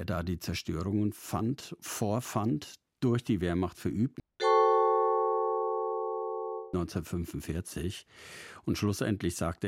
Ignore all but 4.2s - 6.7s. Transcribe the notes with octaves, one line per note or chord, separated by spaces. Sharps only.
F#4 A4 C5 G5 A5 C#6